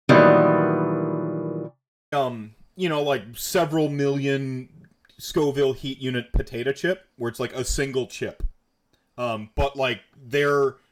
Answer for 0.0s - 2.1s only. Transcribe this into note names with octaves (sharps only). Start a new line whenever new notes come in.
A#2 D#3 E3 F#3 G3 B3